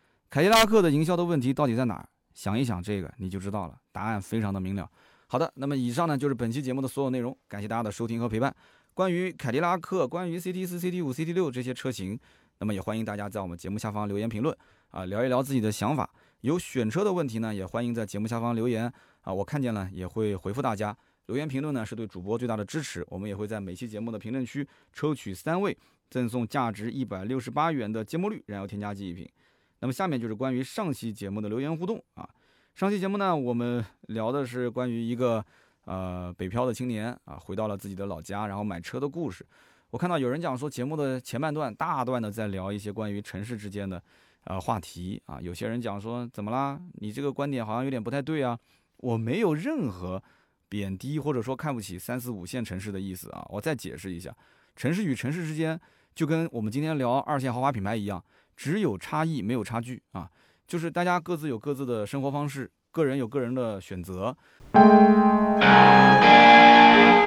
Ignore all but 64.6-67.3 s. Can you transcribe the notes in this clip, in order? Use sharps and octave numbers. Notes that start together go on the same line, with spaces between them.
G#3 A3 G5
C2 G#5
A#3 D4
G#4